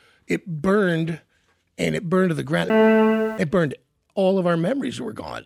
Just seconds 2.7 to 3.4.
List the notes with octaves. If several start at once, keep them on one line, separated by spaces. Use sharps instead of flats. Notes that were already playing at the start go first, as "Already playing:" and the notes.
Already playing: A3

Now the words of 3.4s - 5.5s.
It burned all of our memories were gone.